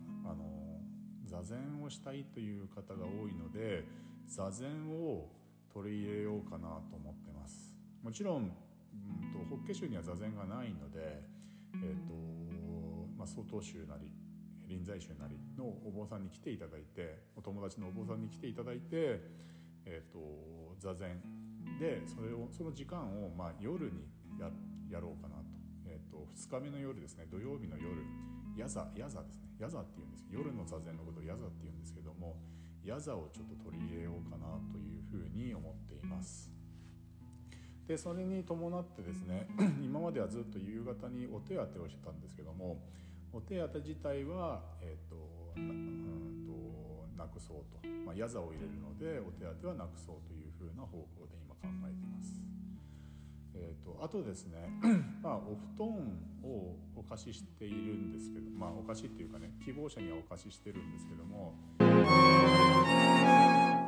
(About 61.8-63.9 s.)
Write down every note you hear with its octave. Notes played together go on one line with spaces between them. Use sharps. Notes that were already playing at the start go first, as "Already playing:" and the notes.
Already playing: A#2 F3 G#3 C4
F2 D#3 F#3 C4 C#6
C6
C3 F3 A#3 C#4 A#5
G#5